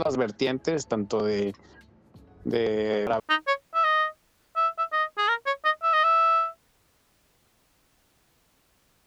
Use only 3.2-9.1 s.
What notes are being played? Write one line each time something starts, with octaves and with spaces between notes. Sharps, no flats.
D#4
C#5
E5
D#5
E5
E5
D#5
G#4
A#4
C#5
D#5
E5
D#5
E5